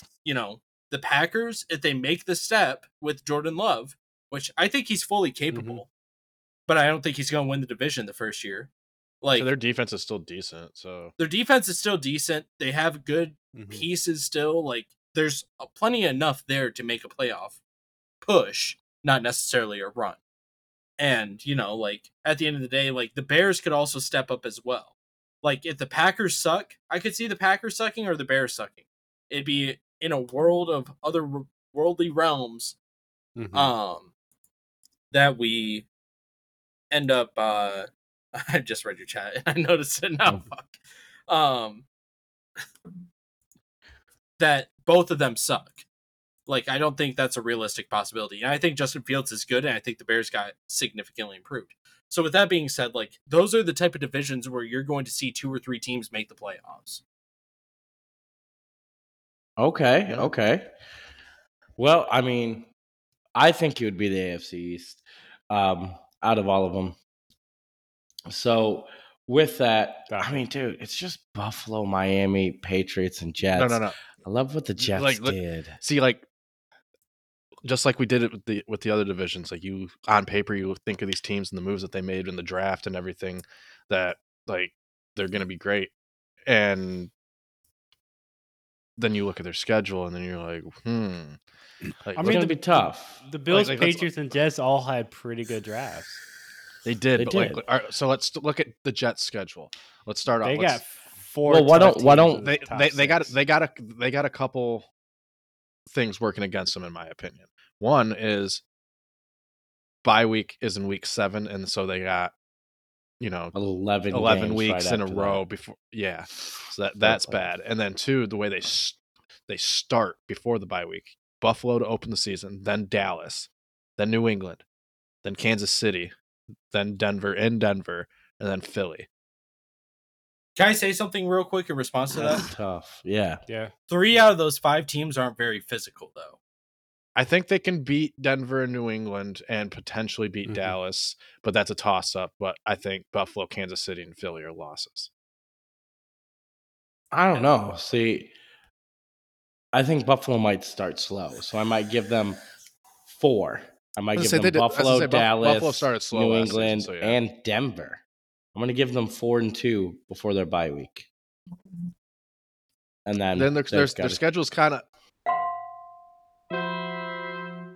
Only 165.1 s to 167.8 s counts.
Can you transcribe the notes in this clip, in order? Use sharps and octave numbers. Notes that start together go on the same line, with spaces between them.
F5 F#5 C6
F3 F#4 C5 E5 B5